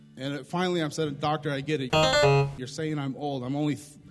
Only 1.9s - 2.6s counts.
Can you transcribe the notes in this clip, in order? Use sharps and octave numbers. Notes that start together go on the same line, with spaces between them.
D#3
C4
D4
C#3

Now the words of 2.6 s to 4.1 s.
You're saying I'm old. I'm only,